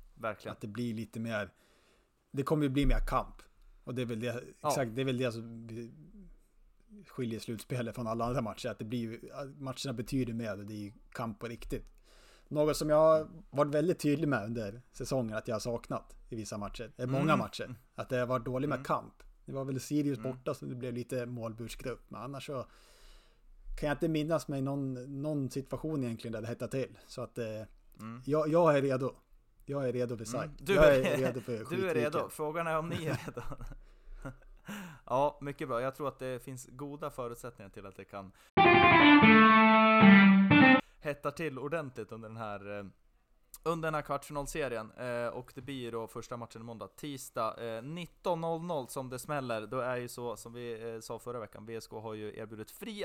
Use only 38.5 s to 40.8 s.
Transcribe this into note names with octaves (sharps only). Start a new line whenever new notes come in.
G4
F4
G4
F4
E4
D4
A3
G3
D4
C4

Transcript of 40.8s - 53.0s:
hetta till ordentligt under den här, eh, under den här kvartsfinalserien eh, och det blir då första matchen i måndag, tisdag eh, 19.00 som det smäller. Då är ju så som vi eh, sa förra veckan, VSK har ju erbjudit fri